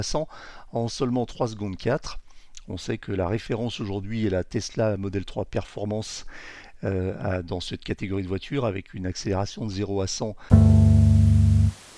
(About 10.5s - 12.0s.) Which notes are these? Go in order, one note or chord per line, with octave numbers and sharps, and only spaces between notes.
D2 G2 A3